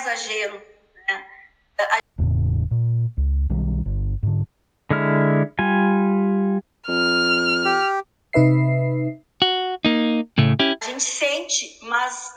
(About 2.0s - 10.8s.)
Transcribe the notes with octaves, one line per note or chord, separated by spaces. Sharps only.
E1 E2 A2 C#3
A#2
C#2
B1 D#3 G3
G1
G#2 D3
D3 G#3 E4 F6
G3 F4 G#5
F2 F6
G4
C3 D#4 B4 E5 C7
F#4
A#3 D#4
A2 C#3 A3
C#4 E4 G4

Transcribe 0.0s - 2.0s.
exagero, né? A